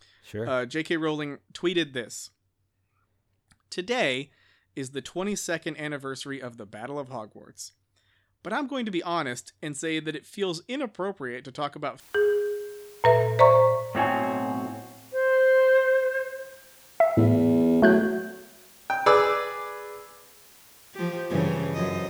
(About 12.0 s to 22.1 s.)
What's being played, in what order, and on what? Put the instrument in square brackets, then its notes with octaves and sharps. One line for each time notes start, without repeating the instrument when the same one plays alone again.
[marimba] G#4
A#2 B4 E5
C5 D5 E5 A#5 C#6
[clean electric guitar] B1 C#5 G#5 [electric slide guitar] A2 C4 F#4
[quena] C5
[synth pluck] E5
[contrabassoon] E2 [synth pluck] A2
[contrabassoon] F#3 [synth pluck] A3 F#6 G6
[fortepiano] G5
G#4 B4 D5 E6
[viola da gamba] F3 G4
G2 C#3 E3
F#2 F3 D#5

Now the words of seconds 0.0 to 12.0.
Sure. uh, J.K. Rowling tweeted this. Today is the 22nd anniversary of the Battle of Hogwarts. But I'm going to be honest and say that it feels inappropriate to talk about